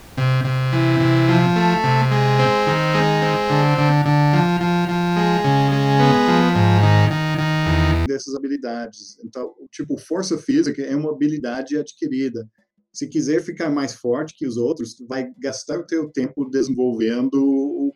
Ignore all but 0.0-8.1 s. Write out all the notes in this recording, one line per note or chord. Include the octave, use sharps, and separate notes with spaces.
C3
C3
E3
C3
F3
A3
C3
G#3
C4
D#3
G#3
C4
D3
D3
D3
F3
F3
F3
G#3
C#3
G#3
B3
F3
G#2
D#3
D#3
D#3
E2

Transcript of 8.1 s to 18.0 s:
dessas habilidades. Então, tipo, força física é uma habilidade adquirida. Se quiser ficar mais forte que os outros, vai gastar o teu tempo desenvolvendo o